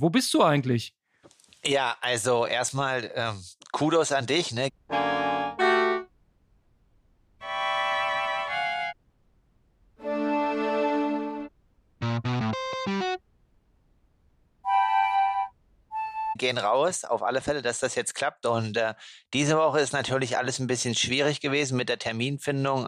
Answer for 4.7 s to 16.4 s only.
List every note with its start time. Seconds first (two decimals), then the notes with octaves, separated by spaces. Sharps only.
4.91 F#2 D3 A#3 G#5
5.59 A3 F#4 G4
7.45 D5 E5 G5 B5 C#6
8.49 F5 F#5 G#5
10.02 A3 D4
12.02 A#2
12.25 B2
12.41 A2
12.53 C5
12.73 C5
12.87 G3
13.01 F#4
14.66 G5 A5 B5
15.92 A5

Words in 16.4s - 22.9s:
Gehen raus, auf alle Fälle, dass das jetzt klappt. Und äh, diese Woche ist natürlich alles ein bisschen schwierig gewesen mit der Terminfindung.